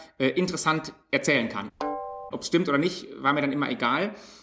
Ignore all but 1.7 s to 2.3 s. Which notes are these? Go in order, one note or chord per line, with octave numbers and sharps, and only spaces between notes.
D3 B4 D5 G5 C6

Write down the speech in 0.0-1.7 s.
äh, interessant erzählen kann.